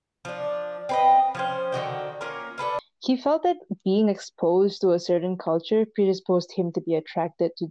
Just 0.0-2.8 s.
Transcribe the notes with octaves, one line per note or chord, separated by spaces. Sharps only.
F3 D4
C4 B4 D#5
F3 C#4 C5
D3 D#3 F#4 G5
A#3 C#4 F4 A#4
D4 A4 B4 F5